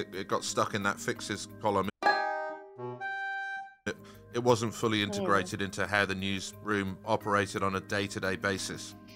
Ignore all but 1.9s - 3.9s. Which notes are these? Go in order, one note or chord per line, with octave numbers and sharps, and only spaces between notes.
D#4 G4 G#5
B2
G5